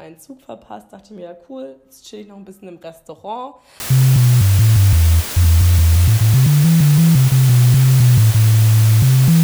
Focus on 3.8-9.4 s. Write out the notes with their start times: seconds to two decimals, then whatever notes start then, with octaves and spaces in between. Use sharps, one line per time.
3.90 C3
4.16 B2
4.41 G2
4.59 A2
4.76 G2
4.93 E2
5.36 F2
5.44 E2
5.61 F2
5.78 E2
5.95 F2
6.07 A2
6.21 A2
6.34 C3
6.46 D3
6.64 E3
6.80 D3
6.98 E3
7.15 C3
7.32 C3
7.49 B2
7.74 C3
8.00 B2
8.17 A2
8.34 A2
9.02 C3
9.28 E3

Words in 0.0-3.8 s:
einen Zug verpasst, dachte mir, ja cool, jetzt chill ich noch ein bisschen im Restaurant,